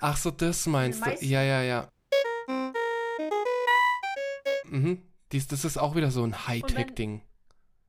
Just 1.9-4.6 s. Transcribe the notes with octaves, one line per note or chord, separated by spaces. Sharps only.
C#5
A#4
C4
A#4
D#4
G#4
B4
B5
G5
C#5
C#5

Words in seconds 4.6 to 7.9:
Mhm. Dies, das ist auch wieder so ein Hightech-Ding.